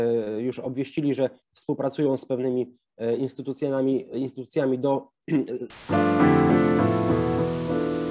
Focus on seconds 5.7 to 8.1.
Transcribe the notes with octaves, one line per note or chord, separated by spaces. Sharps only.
G2 F3 A3 D4 F4
F2 D3 A3 E4 G4
C3 F3 A3 D4 A4
A2 F3 B3 F4 A4
E2 B2 B3 E4 A4
E2 B2 B3
E3 B3 D4 F4 A4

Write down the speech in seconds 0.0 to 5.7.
już obwieścili, że współpracują z pewnymi instytucjami, instytucjami do